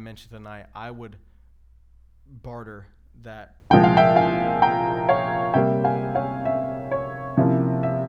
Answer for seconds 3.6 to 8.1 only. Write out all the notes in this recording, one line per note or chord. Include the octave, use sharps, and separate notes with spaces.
C2 A#2 F3 G#3 G5
F5
E5 G5
F5 G#5
G5 A#5
C#5 F5
C3 G3 A#3 E5 G5
F5 G#5
C#5 F5
E5
C#5
C3 F3 A#3 C#4 E4 E5
E5